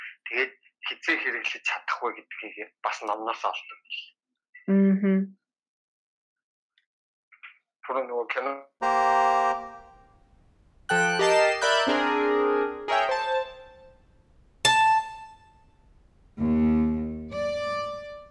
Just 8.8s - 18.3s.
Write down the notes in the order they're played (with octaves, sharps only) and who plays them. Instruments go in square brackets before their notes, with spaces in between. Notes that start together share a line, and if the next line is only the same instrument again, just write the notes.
[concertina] A#3 G4 C5 A#5
[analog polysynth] F3 A4 G5 F#6
G4 A#4 D#5 A5 C7 E7
A#4 D5 E5 B5 F#6 G6
C4 D4 G#4 A#4
G#4 A#4 C#5 E5 G5
C5 A5
[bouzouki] A5
[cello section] D#2
D5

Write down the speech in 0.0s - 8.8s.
Тэгээд хизээ хэрэглэж чадах вэ гэдгийг бас номноос олдог. Мгм. Түрүү нөгөө кино